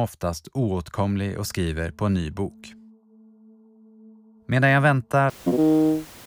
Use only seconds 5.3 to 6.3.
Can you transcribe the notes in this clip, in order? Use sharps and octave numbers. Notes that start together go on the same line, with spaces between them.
F2
B2
D#3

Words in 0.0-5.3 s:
oftast oåtkomlig och skriver på en ny bok. Medan jag väntar